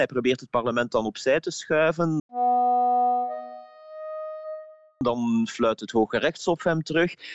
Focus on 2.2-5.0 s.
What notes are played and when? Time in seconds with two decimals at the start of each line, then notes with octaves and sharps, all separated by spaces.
2.32 B3
3.29 D#5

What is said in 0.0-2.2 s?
Hij probeert het parlement dan opzij te schuiven.